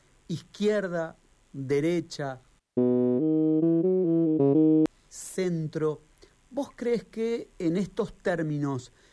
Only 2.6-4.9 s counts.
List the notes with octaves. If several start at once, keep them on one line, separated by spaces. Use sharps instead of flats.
B2
D#3
E3
F#3
E3
D#3
C#3
D#3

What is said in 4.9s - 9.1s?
centro. ¿Vos crees que en estos términos